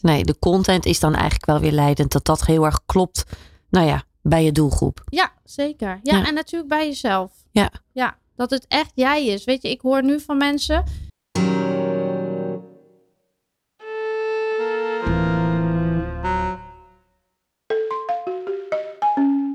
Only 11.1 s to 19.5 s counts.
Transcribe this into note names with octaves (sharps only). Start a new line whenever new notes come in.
A#2 D#3 F#3 G3 C#4 A#4
A4
A#3
D1 E3 F3
F#3
A4
C6
F5
F#4
G4
D#5
G#5
C#4